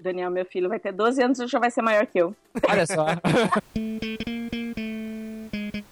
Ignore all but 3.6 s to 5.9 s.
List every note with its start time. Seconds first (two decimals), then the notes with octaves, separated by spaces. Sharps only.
3.76 A3
4.02 A3
4.20 A3
4.27 A#3
4.52 A#3
4.77 A3
5.53 G#3
5.74 G#3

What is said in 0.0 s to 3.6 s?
Daniel, meu filho, vai ter 12 anos e já vai ser maior que eu. Olha só.